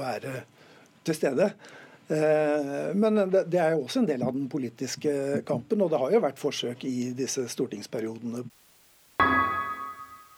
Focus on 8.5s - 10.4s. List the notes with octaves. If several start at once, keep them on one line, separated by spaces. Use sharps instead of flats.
C#6 D#6 G#6 B6